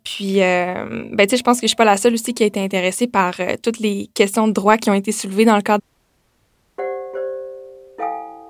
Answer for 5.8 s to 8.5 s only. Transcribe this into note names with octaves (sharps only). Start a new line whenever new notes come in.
G4 C5 D5 F#5
G4 C5 D5
E4 A4 F5 G5 G#5 D#6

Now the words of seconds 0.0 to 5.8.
Puis, ben, tu sais, je pense que je suis pas la seule aussi qui a été intéressée par toutes les questions de droit qui ont été soulevées dans le cadre